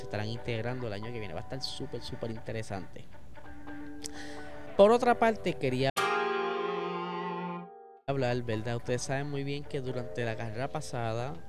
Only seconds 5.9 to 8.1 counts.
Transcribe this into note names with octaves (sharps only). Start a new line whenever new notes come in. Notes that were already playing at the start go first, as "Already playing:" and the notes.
F3 A#3 G4 G#4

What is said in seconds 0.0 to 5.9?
estarán integrando el año que viene. Va a estar súper, súper interesante. Por otra parte, quería